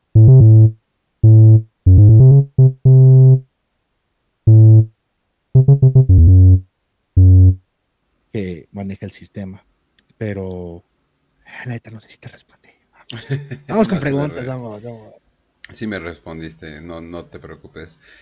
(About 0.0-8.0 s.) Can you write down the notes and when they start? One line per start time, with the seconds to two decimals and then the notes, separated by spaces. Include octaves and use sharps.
0.15 A2
0.28 C3
0.40 A2
1.23 A2
1.86 F#2
1.98 G#2
2.09 A2
2.20 C3
2.31 C#3
2.58 C3
2.85 C3
4.47 A2
5.55 C3
5.68 C#3
5.82 C3
5.95 C3
6.09 F#2
6.18 E2
6.28 F#2
7.17 F#2